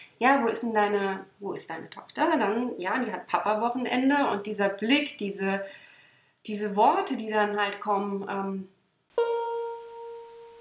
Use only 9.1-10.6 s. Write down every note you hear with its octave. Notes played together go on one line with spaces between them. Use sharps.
A#4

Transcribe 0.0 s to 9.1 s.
ja, wo ist denn deine, wo ist deine Tochter? Dann, ja, die hat Papa-Wochenende und dieser Blick, diese, diese Worte, die dann halt kommen, ähm,